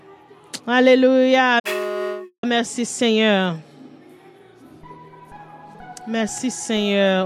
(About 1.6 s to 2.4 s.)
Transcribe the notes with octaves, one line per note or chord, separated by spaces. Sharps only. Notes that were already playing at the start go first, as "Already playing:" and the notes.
G#3 F#4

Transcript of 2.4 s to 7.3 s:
Merci Seigneur. Merci Seigneur.